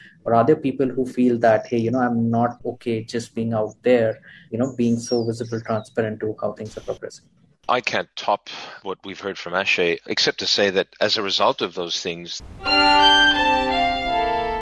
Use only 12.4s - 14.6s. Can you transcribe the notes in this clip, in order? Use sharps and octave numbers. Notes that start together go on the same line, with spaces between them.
D4 G4 F6
G6
C4 G4 A5
F5
A#3 E4 A4